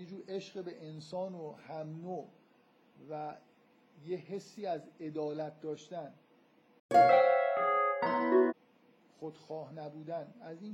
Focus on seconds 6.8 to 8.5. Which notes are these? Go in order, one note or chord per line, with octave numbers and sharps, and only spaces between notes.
C#5 F5
C5 E5 F#5 G5
G#4
B3 E4 A#5 C6
F#4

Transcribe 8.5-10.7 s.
خودخواه نبودن از این